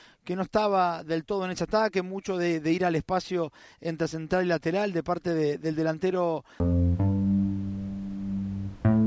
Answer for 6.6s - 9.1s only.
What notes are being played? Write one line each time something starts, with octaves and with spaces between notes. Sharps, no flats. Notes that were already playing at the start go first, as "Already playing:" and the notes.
Already playing: F2
G2
A2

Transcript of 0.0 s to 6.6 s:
que no estaba del todo en ese ataque, mucho de, ir al espacio entre central y lateral de parte del delantero